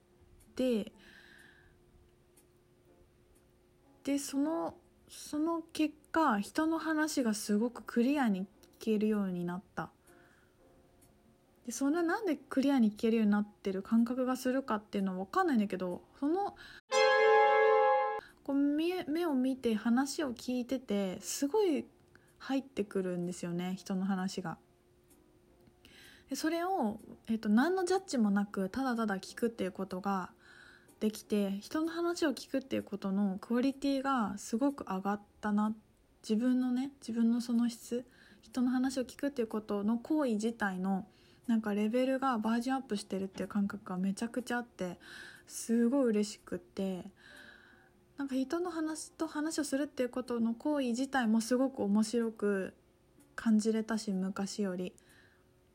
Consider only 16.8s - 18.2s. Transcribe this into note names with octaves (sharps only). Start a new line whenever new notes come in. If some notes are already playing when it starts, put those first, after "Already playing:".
A4 C5 C#5 G#5 C6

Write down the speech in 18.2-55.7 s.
こう目目を見て話を聞いててすごい入ってくるんですよね人の話が。でそれを、えーと、何のジャッジもなくただただ聞くっていうことができて人の話を聞くっていうことのクオリティがすごく上がったな自分のね自分のその質人の話を聞くっていうことの行為自体のなんかレベルがバージョンアップしてるっていう感覚がめちゃくちゃあってすごい嬉しくってなんか人の話と話をするっていうことの行為自体もすごく面白く感じれたし昔より。